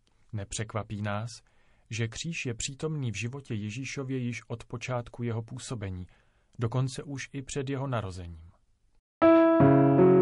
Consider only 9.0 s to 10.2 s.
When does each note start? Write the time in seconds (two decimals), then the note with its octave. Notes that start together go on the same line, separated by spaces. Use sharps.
9.22 E4
9.60 C#3
9.98 F#3